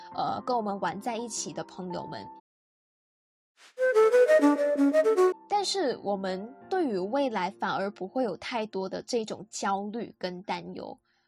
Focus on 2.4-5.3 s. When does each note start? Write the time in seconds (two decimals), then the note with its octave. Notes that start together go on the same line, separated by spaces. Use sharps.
3.79 C5
3.94 A4
4.12 B4
4.27 D#5
4.41 D4
4.57 D5
4.77 C#4
4.93 D#5
5.04 A4
5.16 F#4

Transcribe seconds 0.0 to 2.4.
呃跟我们玩在一起的朋友们。